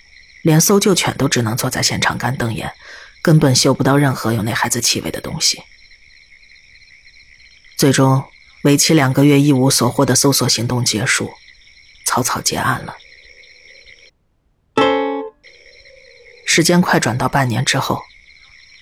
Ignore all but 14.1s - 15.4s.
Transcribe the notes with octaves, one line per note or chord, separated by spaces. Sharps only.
C#4 A4 C5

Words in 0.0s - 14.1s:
连搜救犬都只能坐在现场干瞪眼，根本嗅不到任何有那孩子气味的东西。最终，为期两个月一无所获的搜索行动结束。草草结案了。